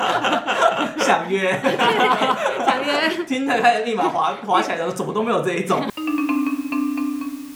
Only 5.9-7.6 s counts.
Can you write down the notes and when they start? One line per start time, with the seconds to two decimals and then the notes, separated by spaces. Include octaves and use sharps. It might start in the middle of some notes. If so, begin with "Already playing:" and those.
5.97 D#4
6.07 D4
6.18 C#4
6.29 C4 D4
6.47 C#4
6.72 C4 D4
6.97 C4 D4
7.21 C#4